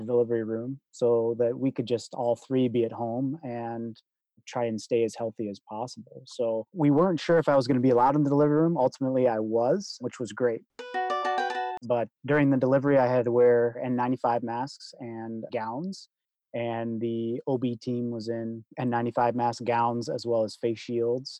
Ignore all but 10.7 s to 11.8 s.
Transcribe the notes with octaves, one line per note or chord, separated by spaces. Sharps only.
B4
F#4
D5
F#4 A5
B4 G5
F#4 A5